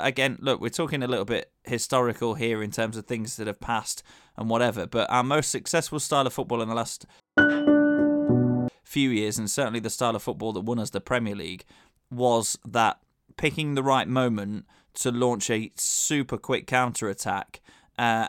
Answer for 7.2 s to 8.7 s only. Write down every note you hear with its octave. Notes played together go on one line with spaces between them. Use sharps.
D4 F#6
D4
D4
B2